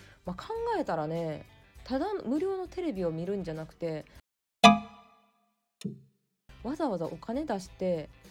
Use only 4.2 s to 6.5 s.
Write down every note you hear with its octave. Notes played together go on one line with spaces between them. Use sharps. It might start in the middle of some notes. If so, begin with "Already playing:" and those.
F5 G#5 B5 D6 D#6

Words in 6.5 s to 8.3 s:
わざわざお金出して